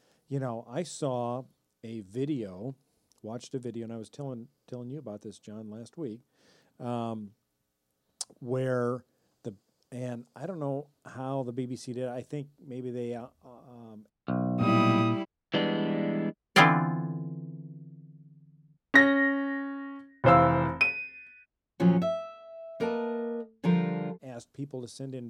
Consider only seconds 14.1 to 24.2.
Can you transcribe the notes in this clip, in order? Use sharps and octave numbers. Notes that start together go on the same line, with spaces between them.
B1
A#2 G3 E4 D#6
E3 G3 G#3 B3 D4
D3 E3 B3 C4 F4 D5
C#4 A#6
F1 E3 C5 F5 E6
D#7
D#2 A#2 F3 F#3 C#4
E5
A#3 A#4 B4 D#5 A5
D3 F3 G3 F4 A#4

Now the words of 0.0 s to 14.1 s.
You know, I saw a video, watched a video, and I was telling telling you about this, John, last week, um, where the and I don't know how the BBC did. I think maybe they uh, um,